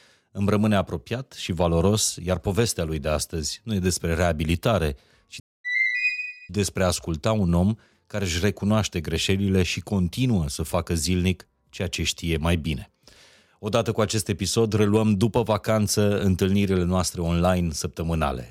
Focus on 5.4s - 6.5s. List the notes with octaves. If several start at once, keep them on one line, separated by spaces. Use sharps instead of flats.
B6
C7
B6
D#7